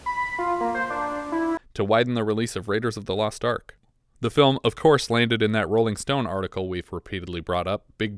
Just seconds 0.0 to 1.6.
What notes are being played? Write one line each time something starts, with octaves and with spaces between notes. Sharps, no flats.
B5
F4
A#3
C5
D4
E4